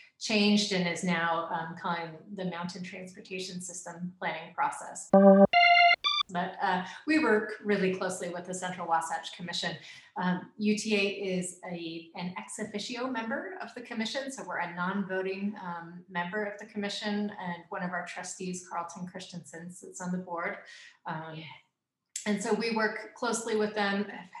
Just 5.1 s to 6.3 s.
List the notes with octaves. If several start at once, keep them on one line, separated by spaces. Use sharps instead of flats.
G3
F5
D6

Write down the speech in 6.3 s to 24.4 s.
But uh, we work really closely with the Central Wasatch Commission. Um, UTA is a, an ex officio member of the commission, so we're a non-voting um, member of the commission, and one of our trustees, Carlton Christensen, sits on the board. Um, and so we work closely with them,